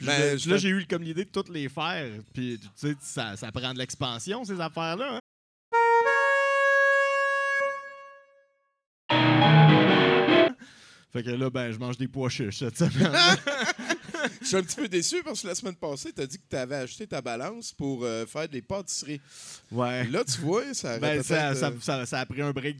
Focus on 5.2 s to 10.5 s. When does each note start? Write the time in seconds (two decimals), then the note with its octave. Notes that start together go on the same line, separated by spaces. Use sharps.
5.73 A#4
6.05 C#5
9.10 B2 D#4 D5 A#5
9.41 D#3 A3 G#5
9.68 C#3 F#3 G#3 D#4 B4
9.88 F#4 A#4 D5 G5
10.28 D#4 F4 G4 C5 C#5 E5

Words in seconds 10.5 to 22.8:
hein. Fait que là, ben, je mange des pois chiches cette semaine. Je suis un petit peu déçu parce que la semaine passée, t'as dit que t'avais acheté ta balance pour euh, faire des pâtisseries. ouais. Là, tu vois, ça Ben, ça, peut-être, ça, euh, ça- ça a pris un break